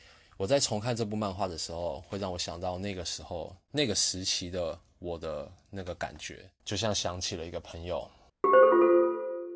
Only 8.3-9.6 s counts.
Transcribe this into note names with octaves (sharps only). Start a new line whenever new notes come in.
G4
C5
A4
F4
A4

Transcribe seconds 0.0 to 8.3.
我在重看这部漫画的时候，会让我想到那个时候那个时期的我的那个感觉，就像想起了一个朋友